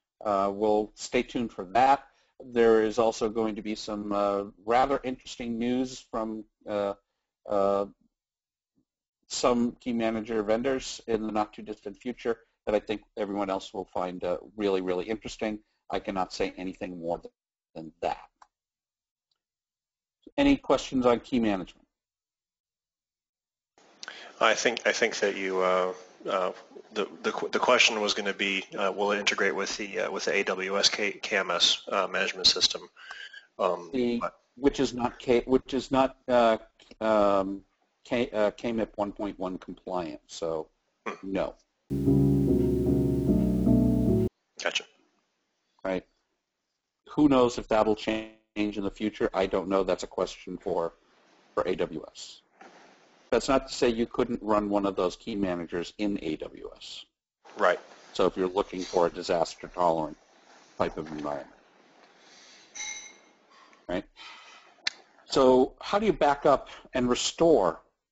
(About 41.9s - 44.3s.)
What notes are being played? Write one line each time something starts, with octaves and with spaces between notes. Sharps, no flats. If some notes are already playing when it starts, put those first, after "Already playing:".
Already playing: C#2 C#3 G3
C#2 C#3 G3
C#2 B2 F#3
C#2 B2 F#3
B1 B2 A3 D4
B1 B2 A3 D4
A2 F#3 A3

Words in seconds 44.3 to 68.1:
Gotcha. Right. Who knows if that'll change in the future? I don't know. That's a question for for AWS. That's not to say you couldn't run one of those key managers in AWS. Right. So if you're looking for a disaster tolerant type of environment. Right? So how do you back up and restore